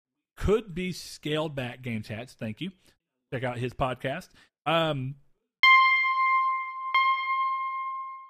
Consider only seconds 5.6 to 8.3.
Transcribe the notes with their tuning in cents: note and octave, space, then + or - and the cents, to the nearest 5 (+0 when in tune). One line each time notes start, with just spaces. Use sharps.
C6 +10
C6 +25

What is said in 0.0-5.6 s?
could be scaled back game chats. Thank you. Check out his podcast. Um,